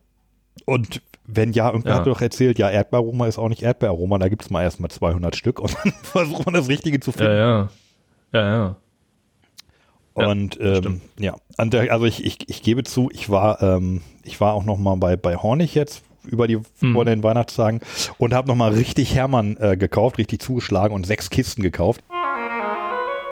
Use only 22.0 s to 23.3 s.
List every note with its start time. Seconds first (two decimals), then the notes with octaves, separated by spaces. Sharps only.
22.12 F4
22.24 C#4
22.35 A#3
22.48 A#3
22.60 G#3
22.75 F4
22.91 B4
23.08 C#5